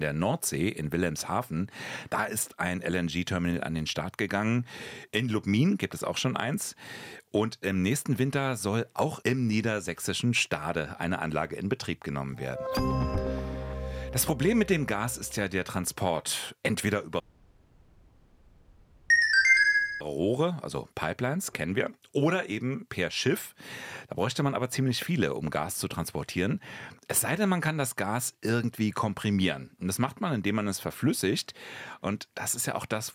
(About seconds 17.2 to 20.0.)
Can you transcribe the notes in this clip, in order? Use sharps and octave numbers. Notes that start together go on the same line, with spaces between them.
A#6
A6
G6
C7
G#6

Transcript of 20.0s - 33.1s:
Rohre, also Pipelines, kennen wir, oder eben per Schiff. Da bräuchte man aber ziemlich viele, um Gas zu transportieren. Es sei denn, man kann das Gas irgendwie komprimieren. Und das macht man, indem man es verflüssigt. Und das ist ja auch das,